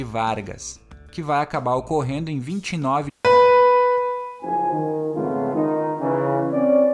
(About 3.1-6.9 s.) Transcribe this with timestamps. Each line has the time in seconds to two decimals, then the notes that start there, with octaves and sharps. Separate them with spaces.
3.25 B4
4.42 F#1 F3 G#5
4.71 D#3
5.14 F2 G#2 C#3 A3 B3 F4
5.54 D#3 D#4
6.00 C#3 E3
6.52 C4 C#4 D5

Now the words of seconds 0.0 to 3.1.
Vargas, que vai acabar ocorrendo em 29